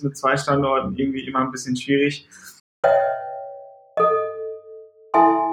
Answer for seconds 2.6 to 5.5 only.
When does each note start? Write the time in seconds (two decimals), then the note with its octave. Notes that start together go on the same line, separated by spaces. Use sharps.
2.84 B4 C#5 D#5 E5 G5
3.97 A4 D#5
5.14 E4 A4 E5 G#5 A5 C6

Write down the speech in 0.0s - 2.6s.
mit zwei Standorten irgendwie immer ein bisschen schwierig.